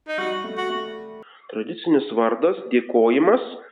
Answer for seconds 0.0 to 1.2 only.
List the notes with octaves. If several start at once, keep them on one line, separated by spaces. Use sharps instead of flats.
D#4
G3 F#4
A3
F#4
A3